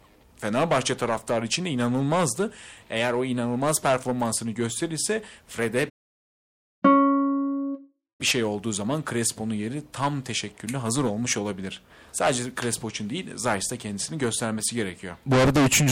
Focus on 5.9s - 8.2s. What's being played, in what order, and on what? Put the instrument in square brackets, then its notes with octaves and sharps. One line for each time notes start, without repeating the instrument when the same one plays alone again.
[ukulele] C#4